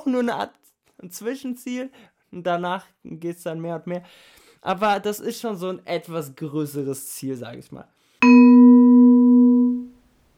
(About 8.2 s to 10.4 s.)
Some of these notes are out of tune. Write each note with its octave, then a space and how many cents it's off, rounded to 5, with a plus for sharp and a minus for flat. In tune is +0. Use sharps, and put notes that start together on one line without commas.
B3 +0 A#4 +35